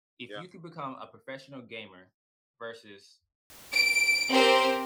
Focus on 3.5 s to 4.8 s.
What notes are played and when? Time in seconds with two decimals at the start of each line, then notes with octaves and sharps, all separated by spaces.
3.75 D7
4.30 C4 G4 A#4 C5